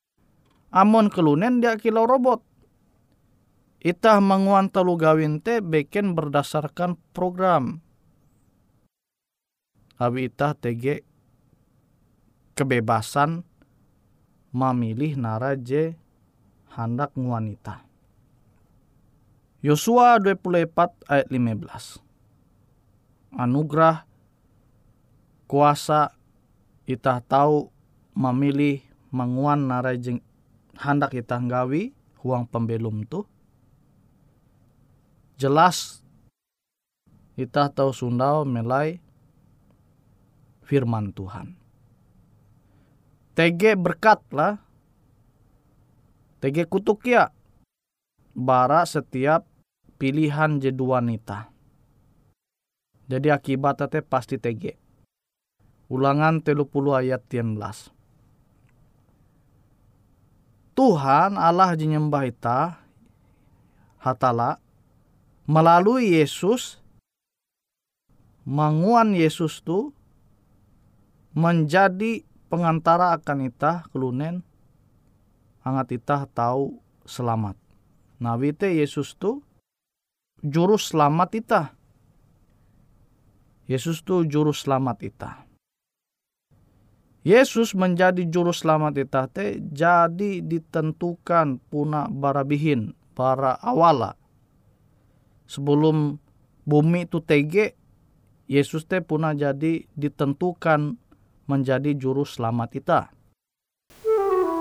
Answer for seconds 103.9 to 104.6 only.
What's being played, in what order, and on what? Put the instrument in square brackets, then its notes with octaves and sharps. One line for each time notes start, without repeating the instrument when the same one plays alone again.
[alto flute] A4
G4
F#4
E4